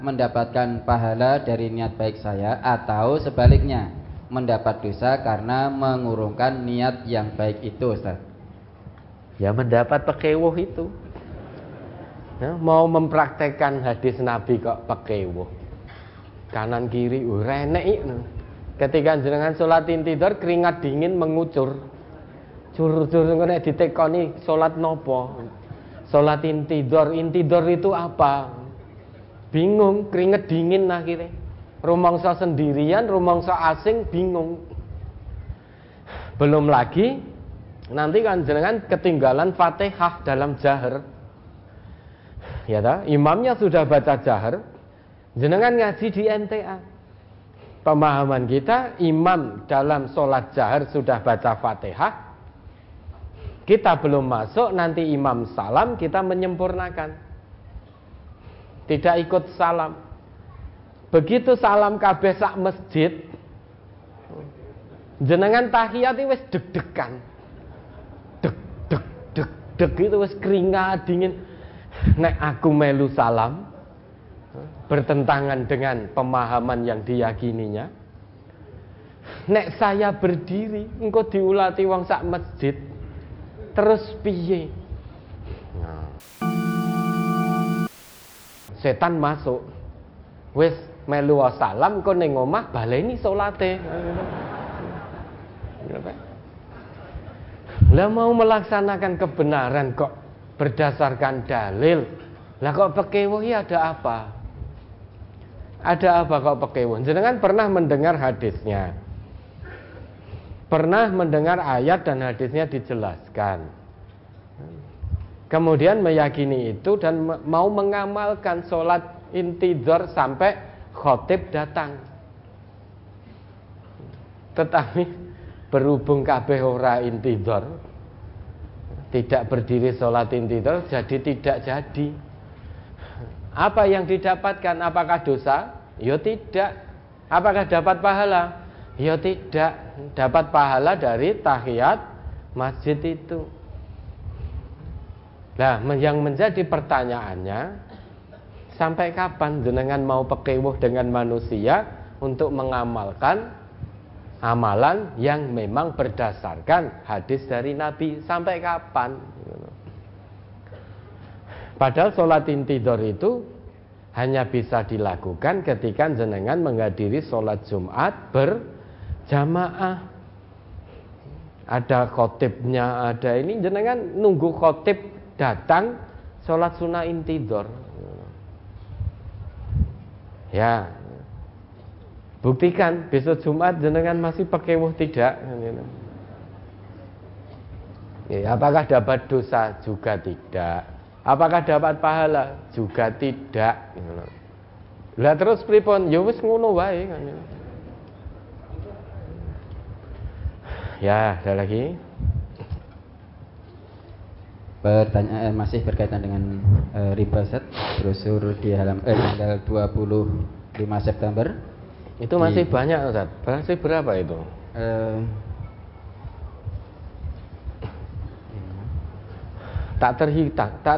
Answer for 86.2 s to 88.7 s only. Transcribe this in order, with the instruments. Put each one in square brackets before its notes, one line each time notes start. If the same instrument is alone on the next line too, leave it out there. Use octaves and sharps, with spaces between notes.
[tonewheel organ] E3 F3 A3 F#5 D6